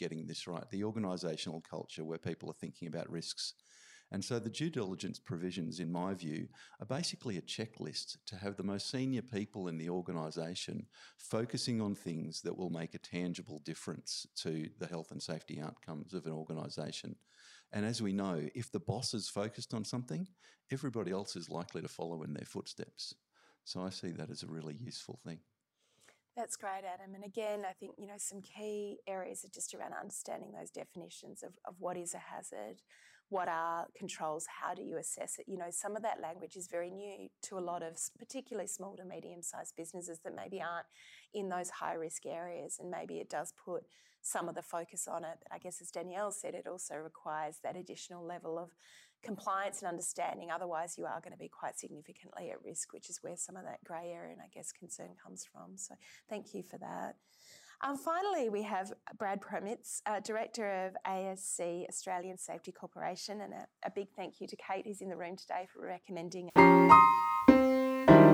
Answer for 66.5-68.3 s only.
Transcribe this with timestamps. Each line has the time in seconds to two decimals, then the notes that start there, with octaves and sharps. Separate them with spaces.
66.56 F3 C#4 G4 A#5 C7
66.89 A#5 C6 D#6
67.48 C4
68.08 D#3 F#3 G3 D4 E4 C5